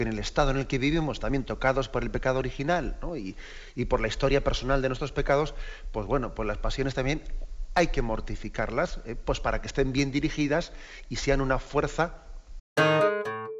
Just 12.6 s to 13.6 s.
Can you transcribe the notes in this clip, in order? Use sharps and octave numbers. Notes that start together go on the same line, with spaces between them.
A2 D#3 D#4
G#3
A2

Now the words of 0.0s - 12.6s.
en el estado en el que vivimos, también tocados por el pecado original y, por la historia personal de nuestros pecados, pues bueno, pues las pasiones también hay que mortificarlas, eh, pues para que estén bien dirigidas y sean una fuerza,